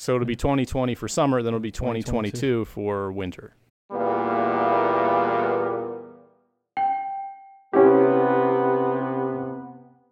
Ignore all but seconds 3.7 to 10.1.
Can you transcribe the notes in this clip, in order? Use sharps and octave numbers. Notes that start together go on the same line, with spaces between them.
E2 A#2 E3 G3 A#3 B3
G5
C3 B3 C#4 E4 G4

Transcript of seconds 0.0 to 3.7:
So it'll be 2020 for summer, then it'll be 2022. 2022 for winter.